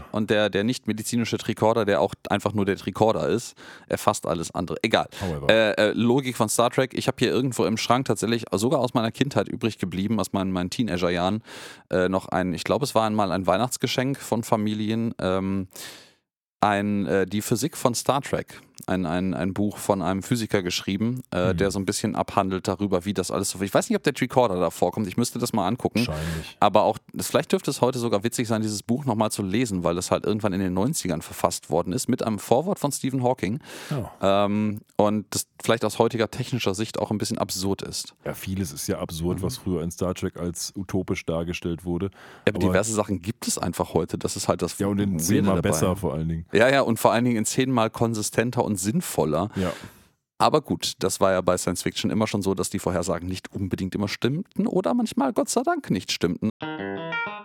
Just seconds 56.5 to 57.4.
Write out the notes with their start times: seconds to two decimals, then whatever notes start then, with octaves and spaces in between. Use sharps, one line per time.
56.62 D#3
56.79 G2
56.97 E3
57.12 A#4
57.27 G#3